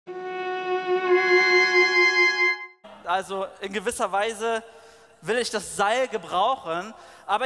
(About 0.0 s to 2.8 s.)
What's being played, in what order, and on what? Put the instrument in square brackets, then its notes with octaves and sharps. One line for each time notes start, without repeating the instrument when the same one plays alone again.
[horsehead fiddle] F#4
[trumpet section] G#5 C6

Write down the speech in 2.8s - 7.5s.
also in gewisser Weise will ich das Seil gebrauchen, aber